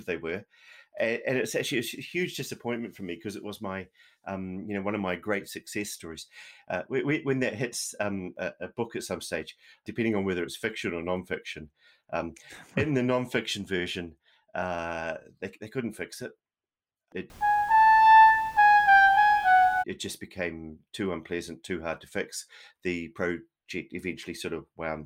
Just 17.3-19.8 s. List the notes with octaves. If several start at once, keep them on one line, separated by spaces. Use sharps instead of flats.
G#5
A5
G#5
G5
G#5
F#5